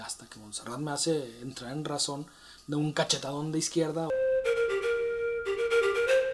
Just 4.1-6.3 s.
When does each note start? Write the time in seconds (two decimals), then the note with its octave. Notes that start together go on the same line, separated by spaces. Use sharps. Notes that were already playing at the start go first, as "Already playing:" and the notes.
Already playing: C5
4.45 A#4
4.56 A#4
4.69 G4
4.82 A#4
5.45 G4
5.58 A#4
5.71 A#4
5.82 G4
5.94 A#4
6.08 C5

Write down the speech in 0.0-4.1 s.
hasta que Montserrat me hace entrar en razón de un cachetadón de izquierda